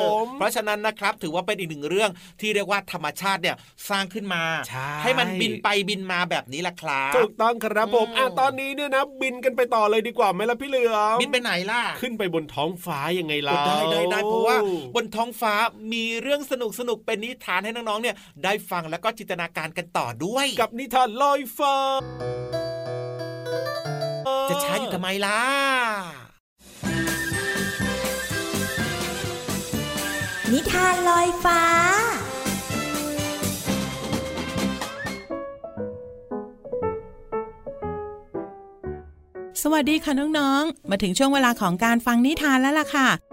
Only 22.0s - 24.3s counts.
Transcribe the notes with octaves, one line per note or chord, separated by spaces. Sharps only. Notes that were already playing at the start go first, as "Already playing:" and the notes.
Already playing: C2 B3
B2
E4 E5
B2
E4
B4
E4 C5
D5
E5
D3 F5
E5